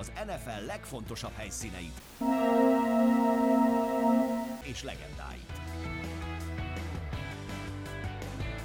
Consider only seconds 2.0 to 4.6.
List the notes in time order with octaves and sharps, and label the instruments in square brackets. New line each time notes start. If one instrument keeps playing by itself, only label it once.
[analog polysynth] A#3 C4 E5 A#5